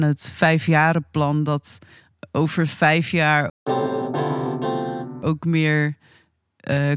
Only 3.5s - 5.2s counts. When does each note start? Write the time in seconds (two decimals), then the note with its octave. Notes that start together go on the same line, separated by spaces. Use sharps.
3.67 B1 A2 C3 G3 C4
3.83 C3
3.98 B2
4.14 G2 B2 D3 F3 B3 E4 A4
4.30 C3
4.46 B2
4.62 F3 A3 C4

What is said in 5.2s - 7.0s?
ook meer eh,